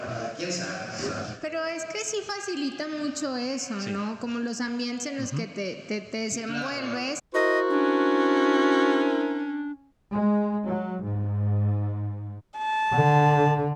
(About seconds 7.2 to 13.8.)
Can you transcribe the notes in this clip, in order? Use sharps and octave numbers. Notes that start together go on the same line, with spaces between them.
E4 F#4 A#4 C5 D#5
C#4 D4
G#3
F#3
G#2
A5
D3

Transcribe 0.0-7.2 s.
Ojalá, quién sabe, ¿verdad? Pero es que sí facilita mucho eso, Sí. ¿no? Como los ambientes en los que te, te, te desenvuelves.